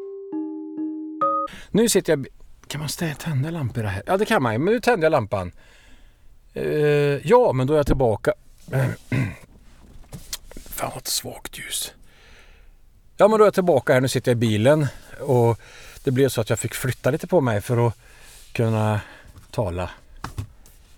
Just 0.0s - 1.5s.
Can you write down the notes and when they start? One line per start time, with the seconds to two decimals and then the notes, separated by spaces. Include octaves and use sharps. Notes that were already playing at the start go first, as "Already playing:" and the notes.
Already playing: G4
0.32 D#4
0.77 D#4
1.21 C#5 D#6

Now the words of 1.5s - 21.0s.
Nu sitter jag... Kan man tända lampor här? Ja det kan man. Men nu tänder jag lampan. Uh, ja men då är jag tillbaka. Fan vad svagt ljus. Ja men då är jag tillbaka här. Nu sitter jag i bilen. Och det blev så att jag fick flytta lite på mig för att kunna tala.